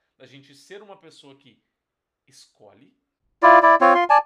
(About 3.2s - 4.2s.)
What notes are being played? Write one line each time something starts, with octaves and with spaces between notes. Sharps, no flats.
E4 F4 D5
E4 D5
C4 F4 C#5
F4 C6
D5 G#5 A5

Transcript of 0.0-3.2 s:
Da gente ser uma pessoa que escolhe